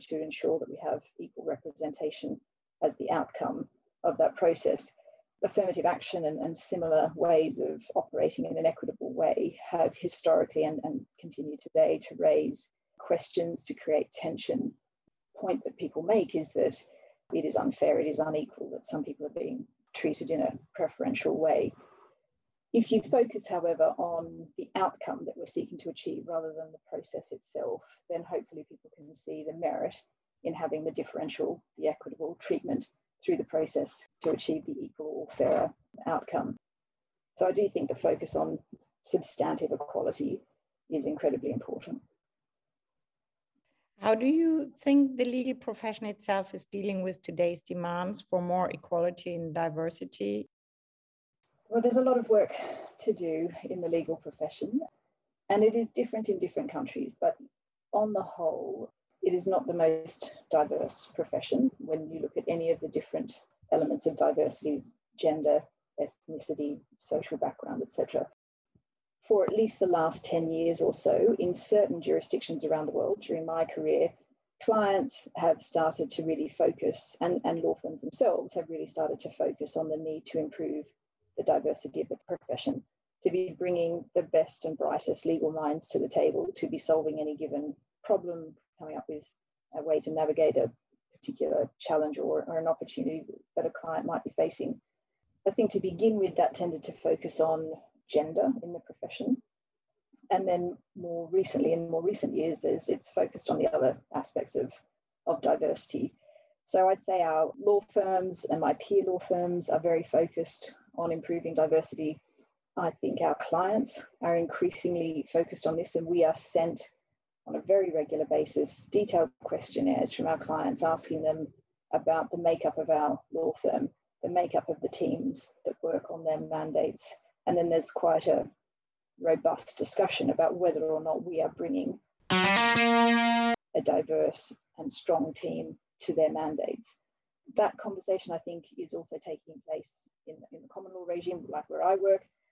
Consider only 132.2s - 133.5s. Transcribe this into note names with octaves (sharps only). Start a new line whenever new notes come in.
F#3
G3
A#3
A#3